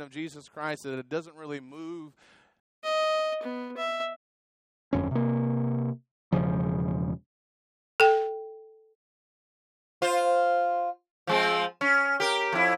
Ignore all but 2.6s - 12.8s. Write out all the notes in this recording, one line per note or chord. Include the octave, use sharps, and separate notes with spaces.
D#5
B3
E5
G1 F2 C#4
C3 A#3
E1 A#1 C#3 F3
A4 G5
F4 C5
F3 G#3 C4
C#4
G4 A#4
F2 E4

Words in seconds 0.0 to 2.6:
of Jesus Christ that it doesn't really move